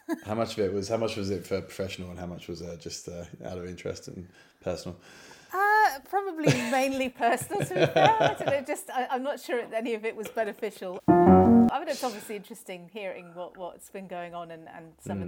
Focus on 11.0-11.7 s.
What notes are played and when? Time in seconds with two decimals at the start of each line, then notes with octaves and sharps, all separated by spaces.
11.08 F3 F4
11.26 F#2 F#3
11.45 A#2 A#3